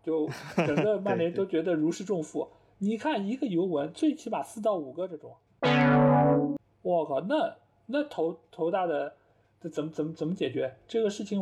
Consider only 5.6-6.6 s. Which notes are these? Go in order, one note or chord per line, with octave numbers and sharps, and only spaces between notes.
D3 B3 C#4